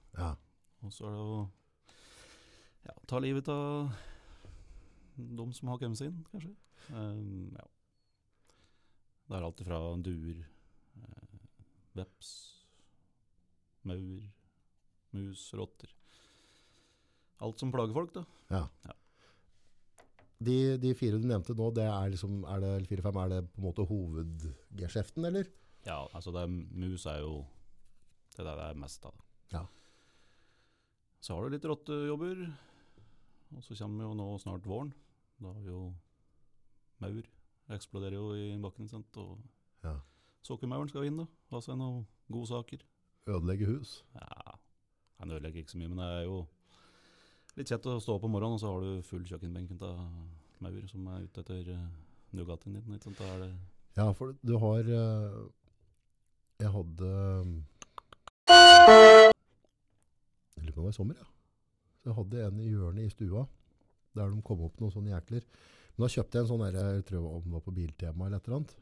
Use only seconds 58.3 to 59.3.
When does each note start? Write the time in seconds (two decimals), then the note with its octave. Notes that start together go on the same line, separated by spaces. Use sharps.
58.49 F4 F#6
58.87 A3 E5